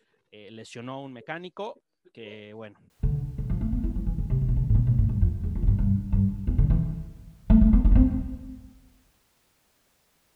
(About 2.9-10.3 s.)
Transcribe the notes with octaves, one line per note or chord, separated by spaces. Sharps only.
D3
D3
F3
A3
B3
E4
F3
E3
D3
C3
D3
C3
D3
A2
B2
A2
A2
G2
F2
E2
F2
A2
G2
G2
G2
E2
D3
E3
A3
A3
B3
D4
B3
C4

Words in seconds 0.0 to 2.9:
eh, lesionó a un mecánico que, bueno.